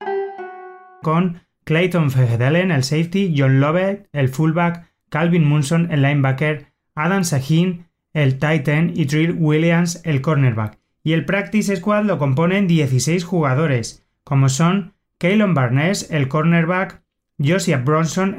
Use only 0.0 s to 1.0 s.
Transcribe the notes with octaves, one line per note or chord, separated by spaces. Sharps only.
G#4
G4
F#4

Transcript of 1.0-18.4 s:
con Clayton Fehedelen, el safety, John Lovett, el fullback, Calvin Munson, el linebacker, Adam Sahin, el titan y Trill Williams, el cornerback. Y el practice squad lo componen 16 jugadores, como son Kaylon Barnes, el cornerback, Josiah Bronson,